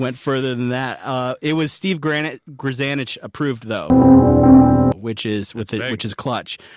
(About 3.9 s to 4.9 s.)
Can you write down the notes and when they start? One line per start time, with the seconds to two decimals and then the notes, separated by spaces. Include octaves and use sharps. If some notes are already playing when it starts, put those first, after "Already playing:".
Already playing: E2 B2 B3 C4
4.01 C4
4.22 D4
4.43 C4